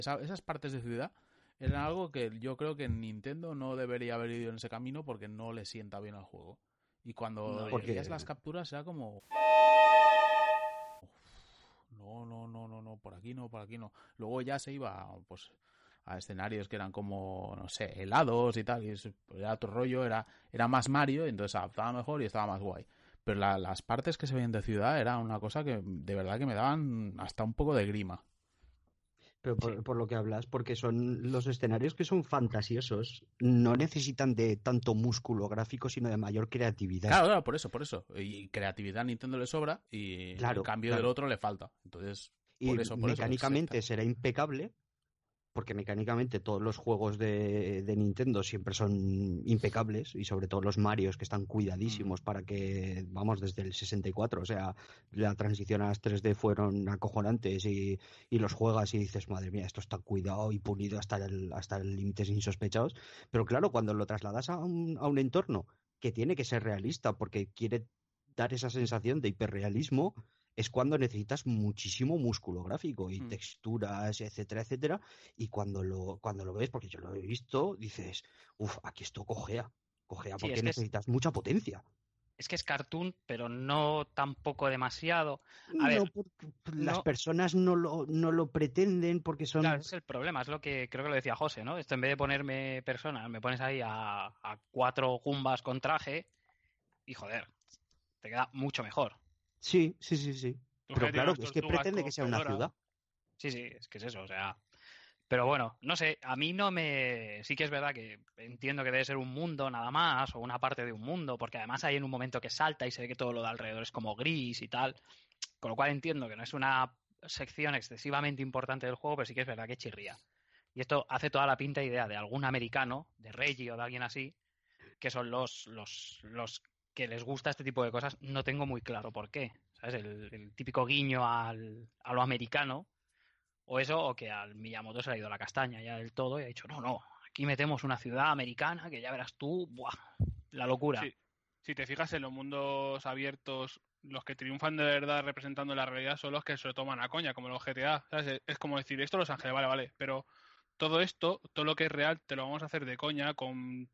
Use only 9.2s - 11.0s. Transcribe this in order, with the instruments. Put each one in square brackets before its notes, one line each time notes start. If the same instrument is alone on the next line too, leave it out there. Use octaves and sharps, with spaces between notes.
[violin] D#5 A5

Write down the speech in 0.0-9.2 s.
Esa- esas partes de ciudad eran algo que yo creo que Nintendo no debería haber ido en ese camino porque no le sienta bien al juego. Y cuando No, veías las capturas era como...